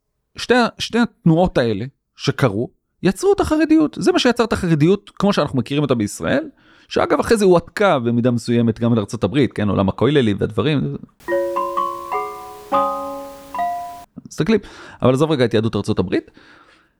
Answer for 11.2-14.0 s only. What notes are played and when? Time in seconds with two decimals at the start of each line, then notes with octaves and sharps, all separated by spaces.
11.28 F4 C#5
11.56 B5 C6
11.77 C6 C#6
12.12 G#4 F#5 B5
12.72 C#4 C#5 G#5 C6 D#6
13.54 F5 B5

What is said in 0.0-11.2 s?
שתי, שתי התנועות האלה שקרו יצרו את החרדיות זה מה שיצר את החרדיות כמו שאנחנו מכירים אותה בישראל שאגב אחרי זה הועתקה במידה מסוימת גם לארצות הברית כן עולם הכוללים והדברים